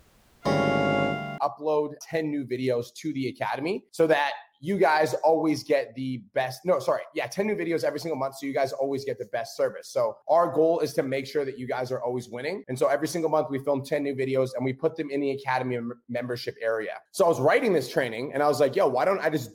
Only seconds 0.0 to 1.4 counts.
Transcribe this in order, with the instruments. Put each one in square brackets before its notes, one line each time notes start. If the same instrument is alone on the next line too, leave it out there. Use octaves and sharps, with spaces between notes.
[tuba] G#1 [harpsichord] D2 E3 G3 [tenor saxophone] C#4 [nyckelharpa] F5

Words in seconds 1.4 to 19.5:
upload 10 new videos to the Academy so that you guys always get the best. No, sorry. Yeah, 10 new videos every single month. So you guys always get the best service. So our goal is to make sure that you guys are always winning. And so every single month we film 10 new videos and we put them in the Academy membership area. So I was writing this training and I was like, yo, why don't I just